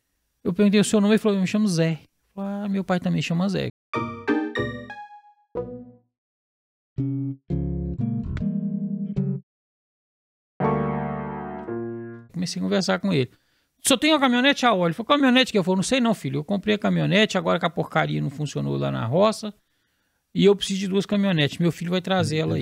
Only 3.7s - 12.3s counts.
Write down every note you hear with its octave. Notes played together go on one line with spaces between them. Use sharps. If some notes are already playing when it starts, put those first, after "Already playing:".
G1 C2 A#2 A#4 D#5 D6
A#3 D4 D#4 G#4 G5 A5
C#2 A#2 G#3 B3 D5 A#6
G#5
B1 A#2 B3
C3 C#4
C#2 C#3 F3
A#2 C#3 G#3 A#3
E1 C2
E3 G3 G#3 A#3
C#3 F#3 G3
D2 G3 A#3 A4 C#6
A#2